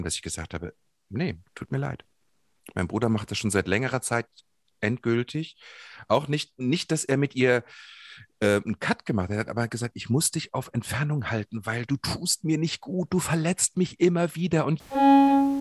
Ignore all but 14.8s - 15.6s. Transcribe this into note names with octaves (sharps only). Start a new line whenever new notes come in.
C#4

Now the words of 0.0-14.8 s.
dass ich gesagt habe, nee, tut mir leid. Mein Bruder macht das schon seit längerer Zeit endgültig. Auch nicht, nicht, dass er mit ihr äh, einen Cut gemacht hat, aber gesagt, ich muss dich auf Entfernung halten, weil du tust mir nicht gut, du verletzt mich immer wieder und